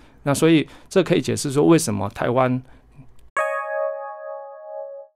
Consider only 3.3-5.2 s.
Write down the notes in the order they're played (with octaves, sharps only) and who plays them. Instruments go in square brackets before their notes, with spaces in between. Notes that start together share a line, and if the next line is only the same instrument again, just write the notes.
[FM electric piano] C#5 D#5 G#5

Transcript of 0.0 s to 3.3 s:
那所以这可以解释说，为什么台湾